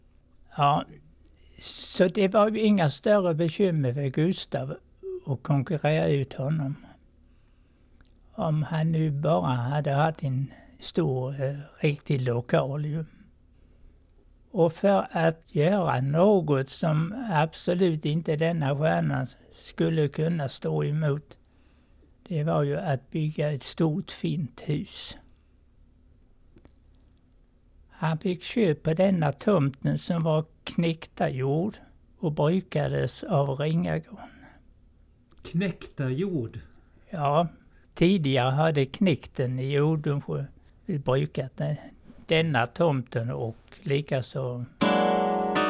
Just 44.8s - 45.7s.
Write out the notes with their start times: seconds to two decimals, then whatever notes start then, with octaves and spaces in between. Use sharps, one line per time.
44.81 F#3 G#3 A#3 D4 E4
45.55 D#4 F#4 D5 E5